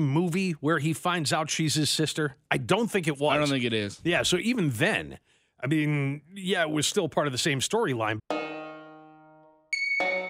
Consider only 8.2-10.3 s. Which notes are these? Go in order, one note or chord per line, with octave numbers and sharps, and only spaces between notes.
D#3
C#7
F#3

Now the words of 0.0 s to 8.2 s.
movie where he finds out she's his sister? I don't think it was. I don't think it is. Yeah, so even then, I mean, yeah, it was still part of the same storyline,